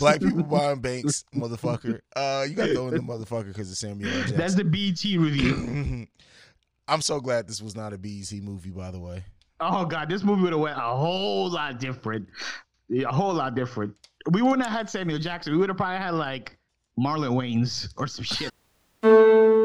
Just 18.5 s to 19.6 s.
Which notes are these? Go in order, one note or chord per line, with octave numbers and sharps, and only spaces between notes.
A3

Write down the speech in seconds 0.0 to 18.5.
black people buying banks motherfucker uh you got to throw in the motherfucker because of samuel. Jackson. That's the BET review. i'm so glad this was not a BET movie by the way Oh god, this movie would have went a whole lot different. A whole lot different. We wouldn't have had Samuel Jackson. We would have probably had like Marlon Wayans or some shit.